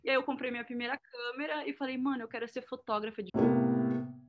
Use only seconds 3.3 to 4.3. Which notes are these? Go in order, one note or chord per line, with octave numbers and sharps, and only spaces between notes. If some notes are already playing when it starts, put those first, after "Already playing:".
A2 C3 A#3 B3